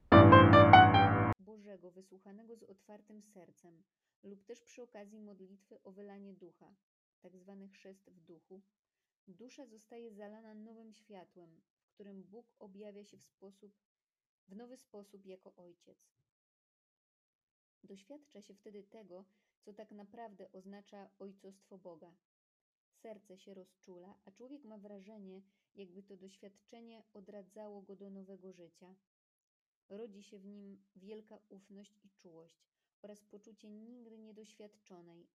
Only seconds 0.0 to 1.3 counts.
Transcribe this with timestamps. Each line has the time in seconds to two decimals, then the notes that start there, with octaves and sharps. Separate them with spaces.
0.12 A1 G2 E3 D5
0.32 C5
0.53 D5
0.73 F#5
0.94 G5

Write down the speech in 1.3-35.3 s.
Bożego wysłuchanego z otwartym sercem lub też przy okazji modlitwy o wylanie ducha, tak zwany chrzest w duchu, dusza zostaje zalana nowym światłem, w którym Bóg objawia się w sposób, w nowy sposób jako Ojciec. Doświadcza się wtedy tego, co tak naprawdę oznacza ojcostwo Boga. Serce się rozczula, a człowiek ma wrażenie, jakby to doświadczenie odradzało go do nowego życia. Rodzi się w nim wielka ufność i czułość oraz poczucie nigdy niedoświadczonej